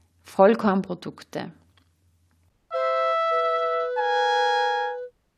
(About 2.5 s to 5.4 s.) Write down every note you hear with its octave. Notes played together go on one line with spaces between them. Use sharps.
C5 E5
B4
A#4 G#5